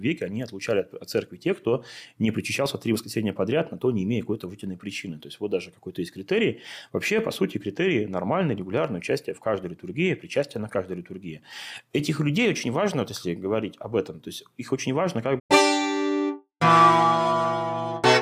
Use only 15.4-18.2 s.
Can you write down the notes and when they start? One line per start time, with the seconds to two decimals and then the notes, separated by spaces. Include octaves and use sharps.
15.51 D4 G4 D5
16.61 A#2 E3
18.04 B2 F#4 A4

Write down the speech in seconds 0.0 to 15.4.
веке, они отлучали от церкви тех, кто не причащался три воскресенья подряд, на то не имея какой-то вытянной причины. То есть, вот даже какой-то есть критерий. Вообще, по сути, критерии нормальное, регулярное участие в каждой литургии, причастие на каждой литургии. Этих людей очень важно, вот если говорить об этом, то есть, их очень важно как